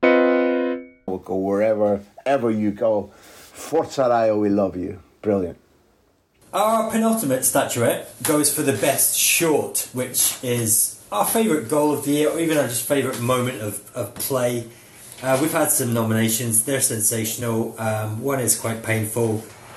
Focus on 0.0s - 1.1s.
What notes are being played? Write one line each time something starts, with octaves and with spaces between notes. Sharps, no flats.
C4 F4 B4 D#5 C#7